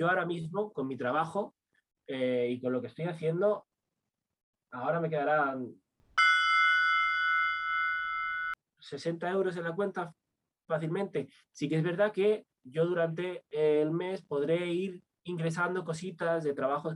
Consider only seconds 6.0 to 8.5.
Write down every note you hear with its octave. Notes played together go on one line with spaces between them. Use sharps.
E6 F#6 C7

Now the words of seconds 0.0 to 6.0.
Yo ahora mismo, con mi trabajo eh, y con lo que estoy haciendo, ahora me quedarán